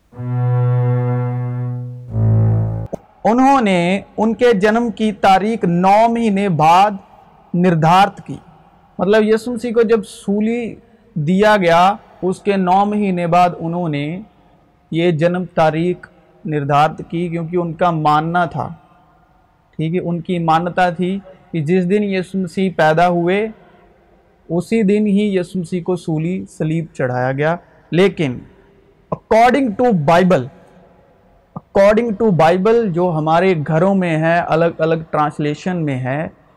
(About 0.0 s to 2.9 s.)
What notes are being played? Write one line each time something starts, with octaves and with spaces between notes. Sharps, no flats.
B2
A1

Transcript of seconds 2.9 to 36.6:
انہوں نے ان کے جنم کی تاریخ نو مہینے بعد نردھارت کی۔ مطلب یسو مسیح کو جب سولی دیا گیا، اس کے نو مہینے بعد انہوں نے یہ جنم تاریخ نردھارت کی کیونکہ ان کا ماننا تھا۔ ٹھیک ہے، ان کی مانتا تھی کہ جس دن یسو مسیح پیدا ہوئے، اسی دن ہی یسو مسیح کو سولی سلیب چڑھایا گیا۔ لیکن according to Bible according to Bible جو ہمارے گھروں میں ہے، الگ الگ ٹرانسلیشن میں ہے،